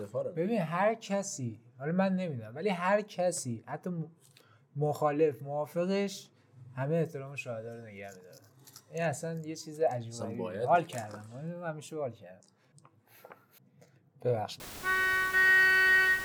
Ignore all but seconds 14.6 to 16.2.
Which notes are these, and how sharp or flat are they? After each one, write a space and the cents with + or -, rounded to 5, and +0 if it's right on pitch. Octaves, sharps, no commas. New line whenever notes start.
F#4 +25
F#4 +30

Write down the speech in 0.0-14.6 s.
دفاع رو. ببین هر کسی حالا من نمی‌دونم ولی هر کسی حتی مخالف موافقش همه احترام شهدا رو نگه میداره این اصلا یه چیز عجیب اصلا غریبه. باید. حال کردم من همیشه حال کردم ببخش